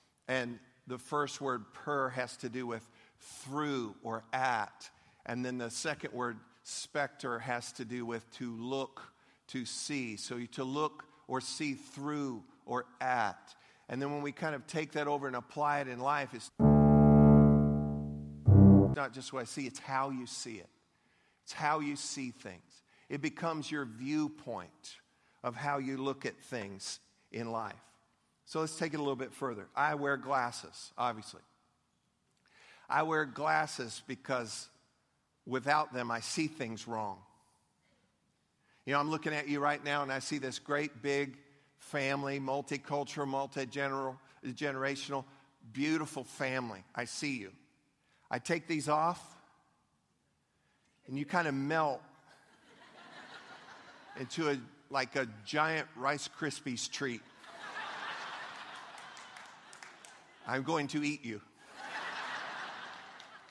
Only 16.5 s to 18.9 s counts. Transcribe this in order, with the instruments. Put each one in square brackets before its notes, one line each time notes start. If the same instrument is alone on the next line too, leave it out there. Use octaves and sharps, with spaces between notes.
[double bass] D2
[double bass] C2 [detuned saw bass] G2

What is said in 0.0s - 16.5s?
And the first word per has to do with through or at. And then the second word, specter, has to do with to look, to see. So to look or see through or at. And then when we kind of take that over and apply it in life, it's